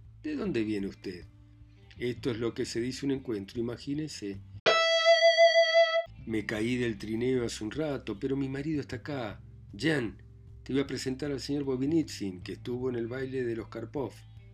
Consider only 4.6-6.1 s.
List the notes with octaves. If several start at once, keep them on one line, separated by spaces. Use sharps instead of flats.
E5